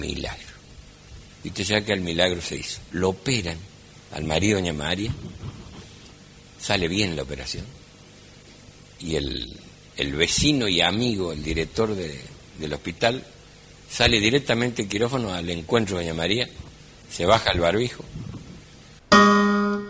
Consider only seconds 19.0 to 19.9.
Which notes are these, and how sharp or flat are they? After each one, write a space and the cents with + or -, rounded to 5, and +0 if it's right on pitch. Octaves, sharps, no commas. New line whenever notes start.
G#3 -35 D#5 +0 C#6 +45